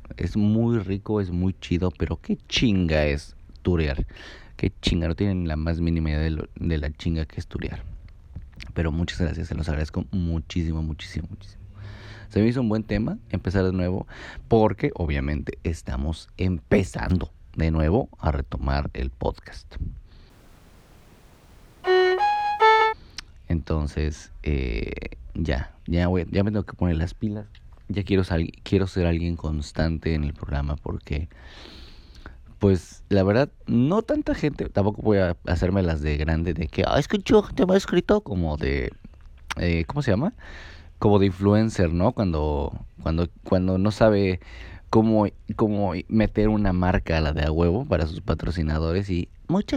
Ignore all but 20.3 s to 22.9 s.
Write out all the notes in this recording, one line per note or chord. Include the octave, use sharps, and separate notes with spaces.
F#4
G#5
A4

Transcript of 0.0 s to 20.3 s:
es muy rico, es muy chido, pero qué chinga es turear. Qué chinga, no tienen la más mínima idea de, lo- de la chinga que es turear. Pero muchas gracias, se los agradezco muchísimo, muchísimo, muchísimo. Se me hizo un buen tema empezar de nuevo, porque obviamente estamos empezando de nuevo a retomar el podcast.